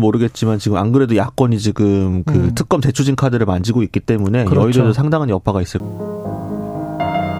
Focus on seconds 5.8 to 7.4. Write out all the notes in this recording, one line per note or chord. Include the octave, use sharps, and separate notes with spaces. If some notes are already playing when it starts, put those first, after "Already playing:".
Already playing: G#2 F3
G#3
G#1
G#3
D#3
F#2 F5
F5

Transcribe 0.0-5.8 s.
모르겠지만 지금 안 그래도 야권이 지금 그 음. 특검 대추진 카드를 만지고 있기 때문에 그렇죠. 여의도에도 상당한 여파가 있을